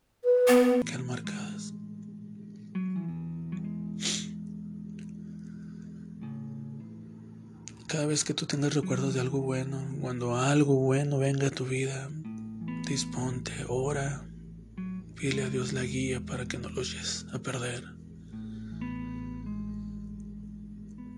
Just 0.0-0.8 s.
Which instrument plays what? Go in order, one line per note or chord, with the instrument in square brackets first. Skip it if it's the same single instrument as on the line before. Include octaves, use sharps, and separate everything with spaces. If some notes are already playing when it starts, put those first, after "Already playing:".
[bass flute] B4
[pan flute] B3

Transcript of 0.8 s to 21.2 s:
quedan marcadas. Cada vez que tú tengas recuerdos de algo bueno, cuando algo bueno venga a tu vida, disponte, ora, pide a Dios la guía para que no lo lleves a perder.